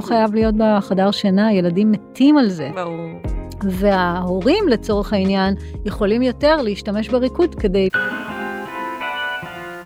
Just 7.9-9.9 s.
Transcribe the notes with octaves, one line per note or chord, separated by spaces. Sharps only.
G3 B3 G#4 C5 F#6
A3 C4 C#4 D#4
G#3 C4 F4 G4
C4 E4 F4 A4 B4
A4 B4 D5 E5 F#5
F3 F4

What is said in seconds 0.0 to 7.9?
חייב להיות בחדר שינה, ילדים מתים על זה. ברור. וההורים לצורך העניין יכולים יותר להשתמש בריקוד כדי